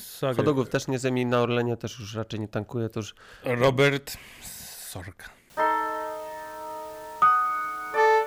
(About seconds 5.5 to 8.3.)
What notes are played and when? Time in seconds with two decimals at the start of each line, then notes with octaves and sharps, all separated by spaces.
5.57 D#4 A4 C6
7.22 F#5 D#6
7.94 A4 D5 D6